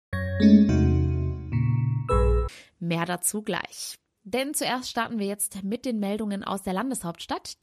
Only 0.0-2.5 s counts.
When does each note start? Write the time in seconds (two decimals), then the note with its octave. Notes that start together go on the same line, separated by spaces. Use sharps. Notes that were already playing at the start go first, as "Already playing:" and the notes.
0.13 F#2 C#5 G#6 A#6
0.40 G#3 A3 C#4 D#4
0.69 E2 C3 D#4 F#4
1.52 A#2 C#3
2.09 A#1 G2 G#4 B4 E6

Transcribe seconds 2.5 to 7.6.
Mehr dazu gleich. Denn zuerst starten wir jetzt mit den Meldungen aus der Landeshauptstadt.